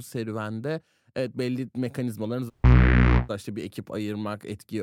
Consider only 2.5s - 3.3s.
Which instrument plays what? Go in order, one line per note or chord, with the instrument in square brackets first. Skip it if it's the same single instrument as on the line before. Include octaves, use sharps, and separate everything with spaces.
[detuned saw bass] B1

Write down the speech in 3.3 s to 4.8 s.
var işte bir ekip ayırmak, etkiyi